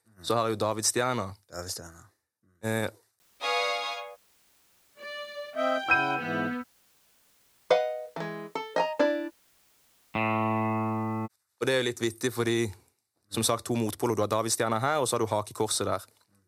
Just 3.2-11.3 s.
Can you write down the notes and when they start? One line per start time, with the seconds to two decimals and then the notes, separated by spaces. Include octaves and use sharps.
3.43 B4 D5 F5 G#5 C#6 D#6
4.99 D5
5.56 C4 D#5 E5 G5
5.89 C#3 E4 F#5 E6 G6 D#7
6.19 G#2 E3 B3
7.70 B4 D#5 F5 F#5
8.16 E3 G#3
8.55 A4
8.76 D#5 G#5 A#5
8.99 D4 E4 D5
10.15 A2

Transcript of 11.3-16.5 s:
og det er jo litt vittig, fordi som sagt, to motpoler. Du har davidsstjerna her, og så har du hakekorset der.